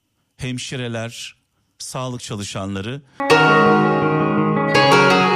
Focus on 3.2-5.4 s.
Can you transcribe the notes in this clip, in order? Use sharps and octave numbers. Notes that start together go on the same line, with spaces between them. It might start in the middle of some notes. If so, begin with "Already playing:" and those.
Already playing: C#4
D#3 F#4 A#4
G#3
D#3
C#4
D#3
G#3
D#3
C#4
C#3 G#4 C#5
F#3 F#4 A#4
F#4 G#4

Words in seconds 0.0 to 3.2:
hemşireler, sağlık çalışanları